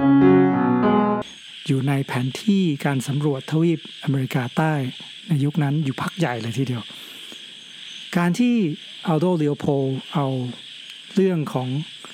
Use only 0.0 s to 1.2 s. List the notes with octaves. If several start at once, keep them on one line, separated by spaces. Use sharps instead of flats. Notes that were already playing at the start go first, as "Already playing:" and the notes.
Already playing: C#3 C#4
F#3
B2
G#3